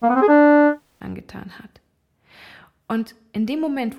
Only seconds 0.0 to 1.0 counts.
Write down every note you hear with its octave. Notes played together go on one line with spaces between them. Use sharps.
A#3
B3
C4
G#4
D4